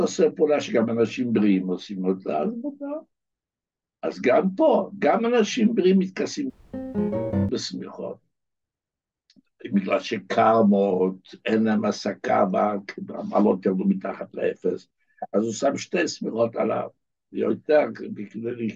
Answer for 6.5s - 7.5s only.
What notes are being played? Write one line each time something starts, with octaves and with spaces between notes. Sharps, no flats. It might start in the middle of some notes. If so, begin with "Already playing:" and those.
C4
F3 G#3
A#2 D#4 E4 G4 C#5
G2 C3 E4 D5